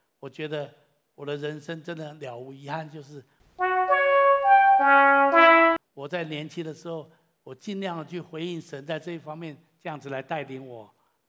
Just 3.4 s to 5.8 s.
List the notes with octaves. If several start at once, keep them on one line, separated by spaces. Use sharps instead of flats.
F#4
C#5
G5
C#4
E4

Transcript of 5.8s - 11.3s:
我在年轻的时候，我尽量的去回应神在这一方面这样子来带领我。